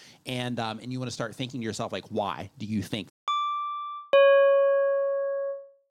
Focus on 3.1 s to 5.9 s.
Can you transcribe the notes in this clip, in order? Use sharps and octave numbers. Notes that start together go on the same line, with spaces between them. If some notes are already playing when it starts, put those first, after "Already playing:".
D6
C#5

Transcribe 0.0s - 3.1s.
and um, and you want to start thinking to yourself like why do you think